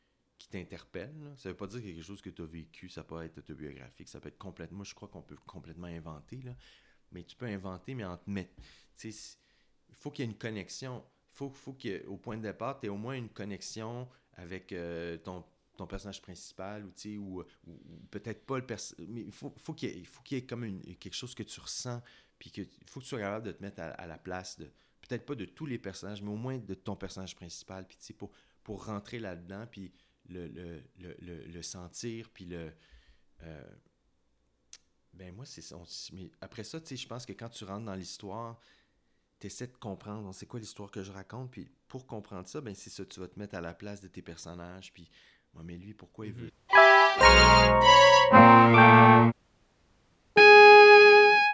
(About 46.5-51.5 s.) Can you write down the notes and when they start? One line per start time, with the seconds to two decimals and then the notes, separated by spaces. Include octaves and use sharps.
46.73 G4 E5 G#5 B5
47.21 B1 G#3 C5 A#5 C#6 F6
47.83 C#5 B5
48.33 A#2 C4
48.74 A3 G5 D6
50.37 G#4 G#5